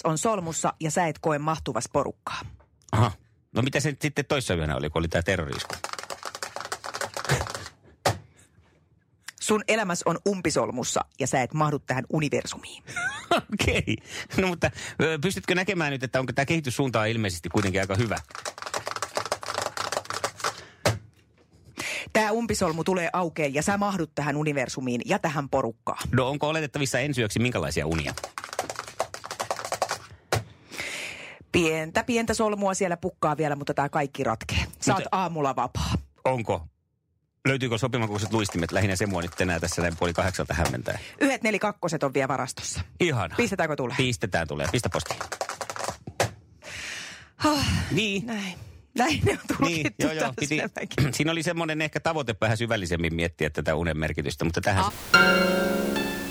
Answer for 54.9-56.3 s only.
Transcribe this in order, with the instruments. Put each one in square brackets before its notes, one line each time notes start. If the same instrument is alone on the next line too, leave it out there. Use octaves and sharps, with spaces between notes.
[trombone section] C#2 [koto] F#3 C5 F#5 [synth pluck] F6
[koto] A5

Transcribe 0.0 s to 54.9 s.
on solmussa ja sä et koe mahtuvas porukkaa. Aha. No mitä se sitten toissa yönä oli, kun oli tämä terrorisku? Sun elämäs on umpisolmussa ja sä et mahdu tähän universumiin. Okei. No mutta pystytkö näkemään nyt, että onko tämä kehityssuunta on ilmeisesti kuitenkin aika hyvä? Tää umpisolmu tulee aukeen ja sä mahdut tähän universumiin ja tähän porukkaan. No onko oletettavissa ensi yöksi minkälaisia unia? Pientä, pientä solmua siellä pukkaa vielä, mutta tää kaikki ratkee. Sä oot Mutta- aamulla vapaa. Onko? Löytyykö sopimakokoiset luistimet? Lähinnä se mua nyt tänään tässä näin puoli kahdeksalta hämmentää. Yhdet nelikakkoset on vielä varastossa. Ihana. Pistetäänkö tulee? Pistetään tulee. Pistä postiin. Ah, Niin. näin. Näin ne on Niin, tulkittu joo, joo. taas Piti, siinä oli semmoinen ehkä tavoite vähän syvällisemmin miettiä tätä unen merkitystä, mutta tähän se